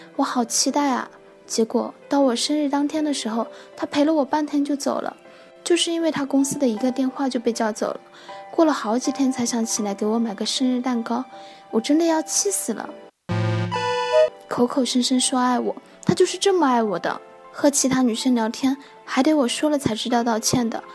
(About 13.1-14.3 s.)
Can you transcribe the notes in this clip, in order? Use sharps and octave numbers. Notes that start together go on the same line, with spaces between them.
A2 F3
B4 A5 B5
D#5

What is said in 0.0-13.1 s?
我好期待啊！结果到我生日当天的时候，他陪了我半天就走了，就是因为他公司的一个电话就被叫走了。过了好几天才想起来给我买个生日蛋糕，我真的要气死了！